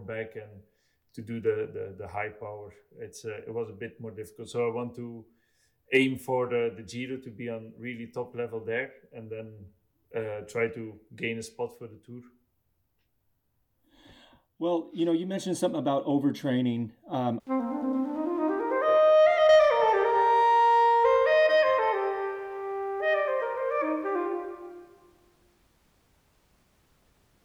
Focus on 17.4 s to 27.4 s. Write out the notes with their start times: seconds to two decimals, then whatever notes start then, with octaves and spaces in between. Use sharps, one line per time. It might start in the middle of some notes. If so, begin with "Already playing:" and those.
17.49 C4
17.60 A#3
17.71 D4
17.82 C4
17.93 C4
18.05 D4
18.16 D#4
18.26 F4
18.38 D#4
18.49 G4
18.60 A#4
18.71 C5
18.82 D#5
19.27 F5
19.38 D#5
19.49 D#5
19.60 D5
19.71 A#4
19.82 A4
19.94 G4
20.05 A#4
21.04 C5
21.27 D#5
21.49 D#5
21.64 C5
21.79 A4
21.93 G4
23.02 D#5
23.15 D5
23.28 C5
23.42 A#4
23.57 C5
23.71 D5
23.82 D#4
24.04 G4
24.15 F4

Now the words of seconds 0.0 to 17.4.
back and to do the, the, the high power. It's uh, it was a bit more difficult. So I want to aim for the, the Giro to be on really top level there, and then uh, try to gain a spot for the Tour. Well, you know, you mentioned something about overtraining. Um,